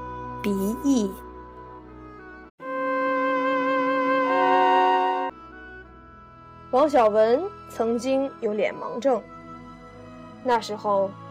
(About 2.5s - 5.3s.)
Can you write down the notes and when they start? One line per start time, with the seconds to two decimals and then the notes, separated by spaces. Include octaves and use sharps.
2.64 C#4 C5
4.29 F#4 A#5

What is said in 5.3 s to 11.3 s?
王小文曾经有脸盲症，那时候